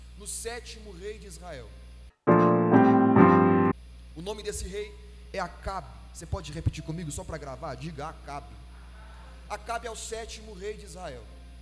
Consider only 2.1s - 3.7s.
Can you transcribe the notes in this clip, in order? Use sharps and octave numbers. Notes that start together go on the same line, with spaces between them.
A#2 F3 A3 D4 F4
A2 G3 C4 G4
G2 F3 C4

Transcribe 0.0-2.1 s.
no sétimo rei de Israel.